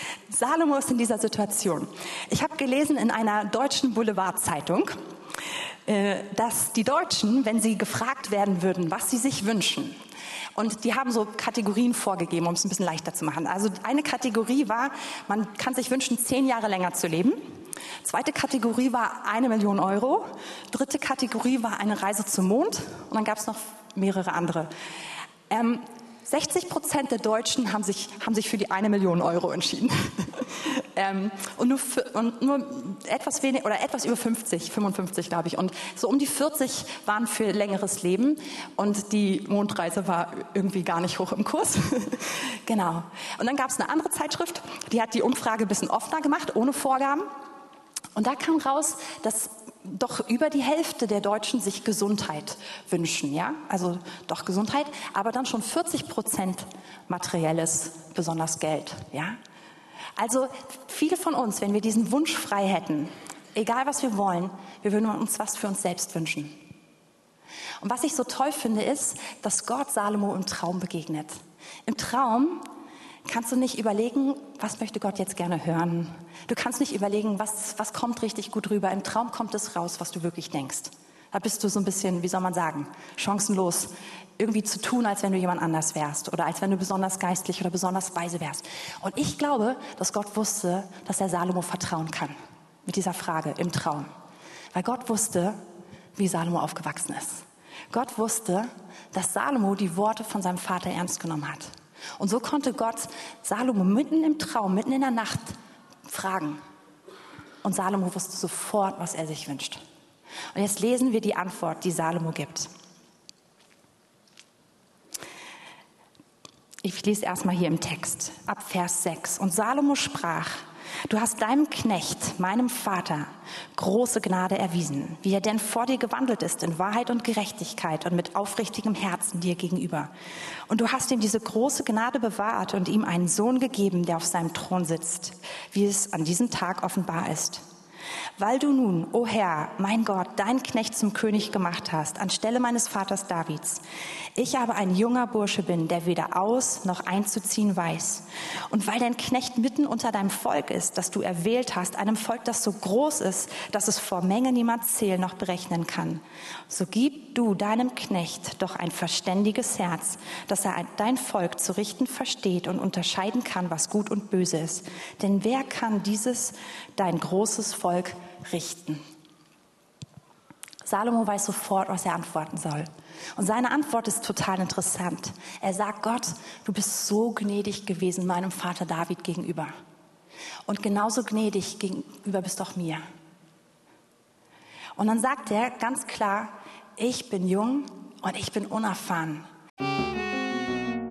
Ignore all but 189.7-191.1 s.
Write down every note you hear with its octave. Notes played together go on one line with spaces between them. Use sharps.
C#3 G4
D2
G#3 F#4
C4
B2
B1
A#3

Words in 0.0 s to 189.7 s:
Salomo ist in dieser Situation. Ich habe gelesen in einer deutschen Boulevardzeitung, dass die Deutschen, wenn sie gefragt werden würden, was sie sich wünschen, und die haben so Kategorien vorgegeben, um es ein bisschen leichter zu machen. Also eine Kategorie war, man kann sich wünschen, zehn Jahre länger zu leben. Zweite Kategorie war eine Million Euro. Dritte Kategorie war eine Reise zum Mond. Und dann gab es noch mehrere andere. Ähm, 60 Prozent der Deutschen haben sich, haben sich für die eine Million Euro entschieden. ähm, und, nur für, und nur etwas wenig oder etwas über 50, 55 glaube ich. Und so um die 40 waren für längeres Leben. Und die Mondreise war irgendwie gar nicht hoch im Kurs. genau. Und dann gab es eine andere Zeitschrift, die hat die Umfrage ein bisschen offener gemacht, ohne Vorgaben. Und da kam raus, dass doch über die Hälfte der Deutschen sich Gesundheit wünschen, ja, also doch Gesundheit, aber dann schon 40 Prozent materielles, besonders Geld, ja. Also viele von uns, wenn wir diesen Wunsch frei hätten, egal was wir wollen, wir würden uns was für uns selbst wünschen. Und was ich so toll finde, ist, dass Gott Salomo im Traum begegnet. Im Traum kannst du nicht überlegen, was möchte Gott jetzt gerne hören. Du kannst nicht überlegen, was, was kommt richtig gut rüber. Im Traum kommt es raus, was du wirklich denkst. Da bist du so ein bisschen, wie soll man sagen, chancenlos, irgendwie zu tun, als wenn du jemand anders wärst oder als wenn du besonders geistlich oder besonders weise wärst. Und ich glaube, dass Gott wusste, dass er Salomo vertrauen kann mit dieser Frage im Traum. Weil Gott wusste, wie Salomo aufgewachsen ist. Gott wusste, dass Salomo die Worte von seinem Vater ernst genommen hat. Und so konnte Gott Salomo mitten im Traum, mitten in der Nacht fragen. Und Salomo wusste sofort, was er sich wünscht. Und jetzt lesen wir die Antwort, die Salomo gibt. Ich lese erstmal hier im Text, ab Vers 6. Und Salomo sprach, Du hast deinem Knecht, meinem Vater, große Gnade erwiesen, wie er denn vor dir gewandelt ist in Wahrheit und Gerechtigkeit und mit aufrichtigem Herzen dir gegenüber. Und du hast ihm diese große Gnade bewahrt und ihm einen Sohn gegeben, der auf seinem Thron sitzt, wie es an diesem Tag offenbar ist. Weil du nun, o oh Herr, mein Gott, dein Knecht zum König gemacht hast, anstelle meines Vaters Davids, ich aber ein junger Bursche bin, der weder aus noch einzuziehen weiß, und weil dein Knecht mitten unter deinem Volk ist, das du erwählt hast, einem Volk, das so groß ist, dass es vor Menge niemand zählen noch berechnen kann, so gib du deinem Knecht doch ein verständiges Herz, dass er dein Volk zu richten versteht und unterscheiden kann, was gut und böse ist. Denn wer kann dieses dein großes Volk richten? Salomo weiß sofort, was er antworten soll. Und seine Antwort ist total interessant. Er sagt, Gott, du bist so gnädig gewesen meinem Vater David gegenüber. Und genauso gnädig gegenüber bist auch mir. Und dann sagt er ganz klar, ich bin jung und ich bin unerfahren.